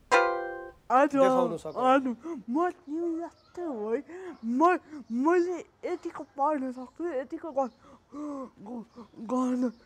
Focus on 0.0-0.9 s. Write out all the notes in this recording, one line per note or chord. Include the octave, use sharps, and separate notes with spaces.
F4 G4 B4 C5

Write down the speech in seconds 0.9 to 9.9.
देखाउन सकौँ। हजुर म तिमी जस्तो हो है। म मैले यतिको पढ्न सक्छु यतिको गर्न